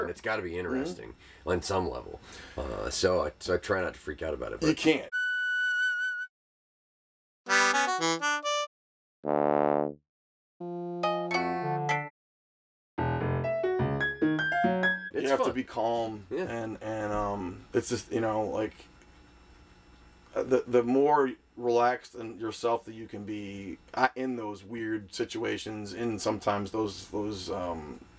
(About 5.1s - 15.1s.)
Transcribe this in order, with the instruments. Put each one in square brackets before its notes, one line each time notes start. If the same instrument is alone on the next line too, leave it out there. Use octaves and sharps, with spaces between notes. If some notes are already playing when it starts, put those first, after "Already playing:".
[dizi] F#6
[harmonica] G3 B3
B3 C#4
F#4
E3
D4
D5
[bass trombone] D2
[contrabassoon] F3
[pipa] D#5 [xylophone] G#5
[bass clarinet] F2 [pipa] A3 F#4 [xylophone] F#5 C#7
[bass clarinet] D3
[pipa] D4 A4 [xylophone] B6 C7 D7
[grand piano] E1
F1
E5
F#4
C#2
G#6
D#3
G6
F5
F#3
G#6